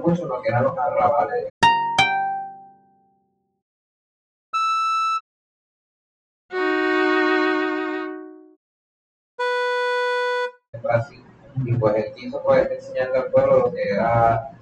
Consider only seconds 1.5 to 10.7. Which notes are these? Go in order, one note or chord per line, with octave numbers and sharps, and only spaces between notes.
A#5
G5
E6
D#4 F#4
B4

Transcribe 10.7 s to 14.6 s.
en Brasil, y pues él quiso pues enseñarle al pueblo lo que era